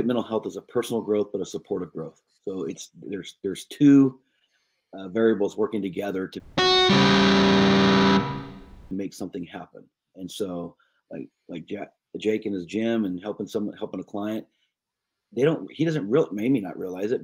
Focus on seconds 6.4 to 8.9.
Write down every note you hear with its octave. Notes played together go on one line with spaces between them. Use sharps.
F#4
C#3 G3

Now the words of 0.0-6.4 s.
at mental health as a personal growth, but a supportive growth. So it's there's there's two uh, variables working together to